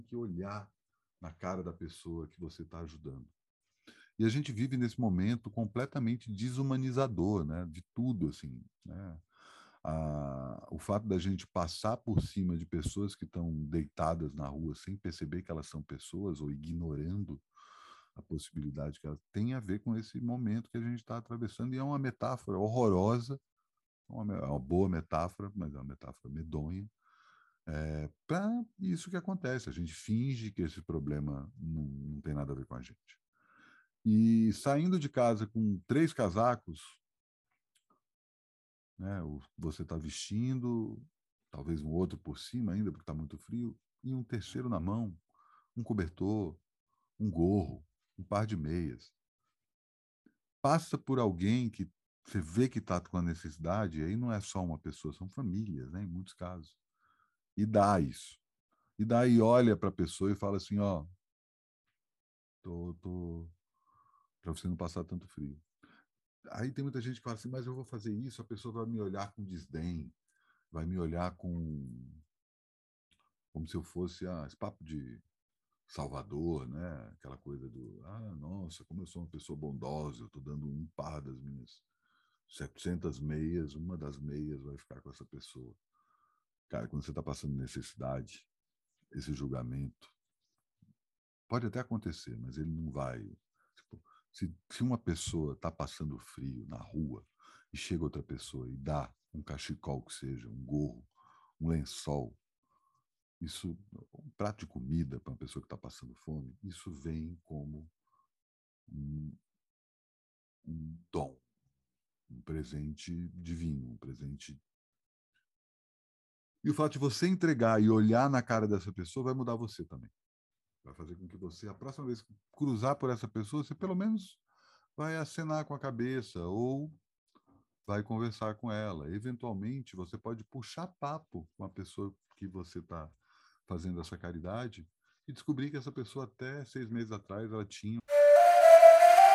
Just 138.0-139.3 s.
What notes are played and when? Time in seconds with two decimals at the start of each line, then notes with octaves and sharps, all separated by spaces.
138.10 D5
138.36 F5
138.61 E5
138.81 E5
138.99 F5
139.18 G5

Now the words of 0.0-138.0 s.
que olhar na cara da pessoa que você está ajudando. E a gente vive nesse momento completamente desumanizador, né? De tudo, assim, né? a, o fato da gente passar por cima de pessoas que estão deitadas na rua sem perceber que elas são pessoas ou ignorando a possibilidade que elas tem a ver com esse momento que a gente está atravessando e é uma metáfora horrorosa, uma, uma boa metáfora, mas é uma metáfora medonha é, para isso que acontece. A gente finge que esse problema não, não tem nada a ver com a gente. E saindo de casa com três casacos, né? Você está vestindo, talvez um outro por cima ainda, porque está muito frio, e um terceiro na mão, um cobertor, um gorro, um par de meias. Passa por alguém que você vê que está com a necessidade, aí não é só uma pessoa, são famílias, né, em muitos casos. E dá isso. E daí olha para a pessoa e fala assim, ó, tô, tô para você não passar tanto frio. Aí tem muita gente que fala assim, mas eu vou fazer isso, a pessoa vai me olhar com desdém, vai me olhar com como se eu fosse ah, esse papo de Salvador, né? Aquela coisa do ah, nossa, como eu sou uma pessoa bondosa, eu estou dando um par das minhas 700 meias, uma das meias vai ficar com essa pessoa. Cara, quando você está passando necessidade, esse julgamento pode até acontecer, mas ele não vai. Tipo, se, se uma pessoa está passando frio na rua e chega outra pessoa e dá um cachecol que seja, um gorro, um lençol, isso, um prato de comida para uma pessoa que está passando fome, isso vem como um, um dom, um presente divino, um presente. E o fato de você entregar e olhar na cara dessa pessoa vai mudar você também. Vai fazer com que você, a próxima vez que cruzar por essa pessoa, você pelo menos vai acenar com a cabeça ou vai conversar com ela. Eventualmente, você pode puxar papo com a pessoa que você está fazendo essa caridade e descobrir que essa pessoa até seis meses atrás ela tinha